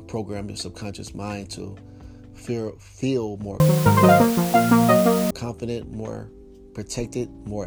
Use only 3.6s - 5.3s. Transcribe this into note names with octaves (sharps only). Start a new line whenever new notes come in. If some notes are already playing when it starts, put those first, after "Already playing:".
Already playing: D#3 C5
F#3
G#2 A#4
C5
F#3 D#5
F5
A#3
F3
A#2 F5
A#3
F#3 D#5
A#3